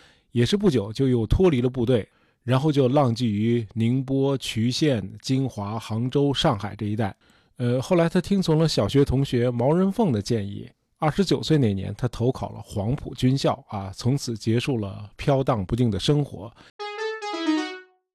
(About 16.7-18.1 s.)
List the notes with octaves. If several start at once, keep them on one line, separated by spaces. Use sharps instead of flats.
G#4
A4
G#4
E4
D#4
F#4